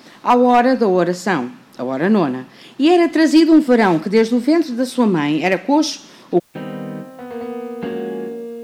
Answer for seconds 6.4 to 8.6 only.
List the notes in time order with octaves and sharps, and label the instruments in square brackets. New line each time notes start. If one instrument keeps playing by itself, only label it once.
[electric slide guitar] D#3 G3 B3 D#4 [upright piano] C4
[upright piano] B3
A#3
B3
[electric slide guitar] F3 G#3 C#4 F#4 [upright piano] A#3